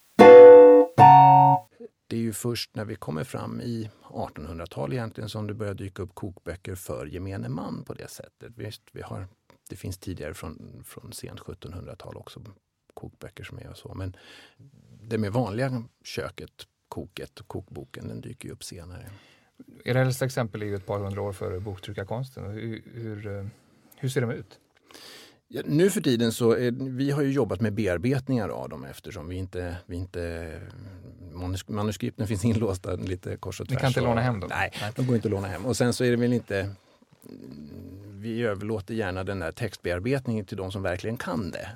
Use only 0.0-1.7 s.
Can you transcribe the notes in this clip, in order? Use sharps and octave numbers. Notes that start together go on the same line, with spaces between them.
D4 F#4 B4 F5 A5
C#3 F#5 A5 A#5